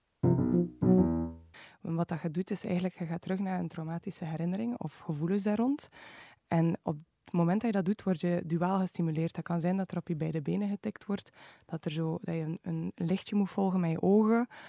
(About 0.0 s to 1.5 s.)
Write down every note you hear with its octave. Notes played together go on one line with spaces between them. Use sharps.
C2 C3 F3
B1 B2
F3
B1 B2 F#3
E2 E3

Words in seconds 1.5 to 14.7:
wat dat je doet, is eigenlijk, je gaat terug naar een traumatische herinnering of gevoelens daar rond. En op het moment dat je dat doet, word je duaal gestimuleerd. Dat kan zijn dat er op je beide benen getikt wordt, dat, er zo, dat je een, een lichtje moet volgen met je ogen.